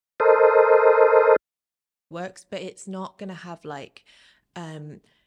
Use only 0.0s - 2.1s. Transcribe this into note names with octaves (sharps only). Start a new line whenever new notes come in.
A4 A#4 C5 D#5